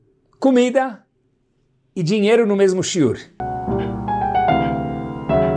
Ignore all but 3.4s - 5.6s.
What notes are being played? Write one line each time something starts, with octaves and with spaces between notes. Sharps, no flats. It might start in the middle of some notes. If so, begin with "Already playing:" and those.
Already playing: C#2 B2 F#3 F#5
C2 A#2 G3
G#5
G5
F#5
D2 C3 E3 F5
D#2 C#3 F#3 E5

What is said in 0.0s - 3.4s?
comida e dinheiro no mesmo shiur